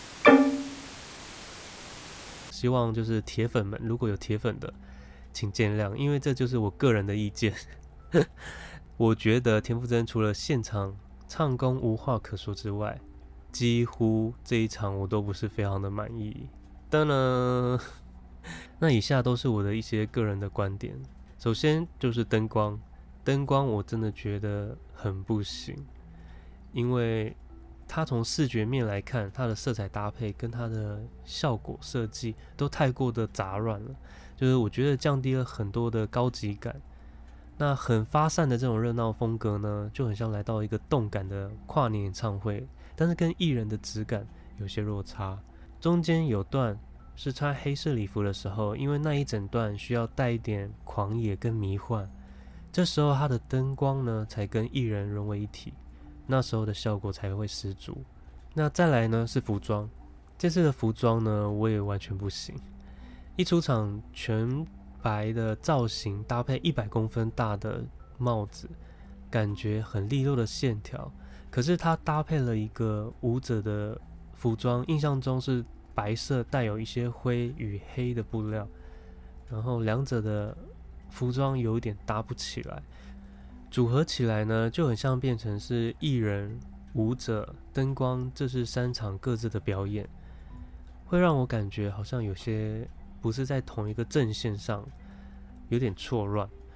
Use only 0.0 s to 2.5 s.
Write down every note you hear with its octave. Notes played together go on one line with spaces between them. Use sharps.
C4 C#4 A#4 D5 D6 D7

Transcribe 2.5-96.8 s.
希望就是铁粉们，如果有铁粉的。请见谅，因为这就是我个人的意见。我觉得田馥甄除了现场唱功无话可说之外，几乎这一场我都不是非常的满意。当然，那以下都是我的一些个人的观点。首先就是灯光，灯光我真的觉得很不行，因为。它从视觉面来看，它的色彩搭配跟它的效果设计都太过的杂乱了，就是我觉得降低了很多的高级感。那很发散的这种热闹风格呢，就很像来到一个动感的跨年演唱会，但是跟艺人的质感有些落差。中间有段是穿黑色礼服的时候，因为那一整段需要带一点狂野跟迷幻，这时候他的灯光呢才跟艺人融为一体，那时候的效果才会十足。那再来呢是服装，这次的服装呢我也完全不行，一出场全白的造型搭配一百公分大的帽子，感觉很利落的线条，可是它搭配了一个舞者的服装，印象中是。白色带有一些灰与黑的布料，然后两者的服装有点搭不起来，组合起来呢就很像变成是艺人、舞者、灯光，这是三场各自的表演，会让我感觉好像有些不是在同一个阵线上，有点错乱。